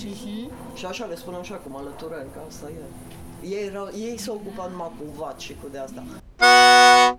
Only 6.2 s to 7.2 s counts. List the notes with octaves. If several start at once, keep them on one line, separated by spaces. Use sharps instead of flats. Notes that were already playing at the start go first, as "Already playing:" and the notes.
B3 F#4 F#5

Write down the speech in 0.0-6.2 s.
Uh-huh. Și așa le spunem așa cum lătureni, că asta e. Ei, erau, ei s-au ocupat numai cu vaci și cu de asta.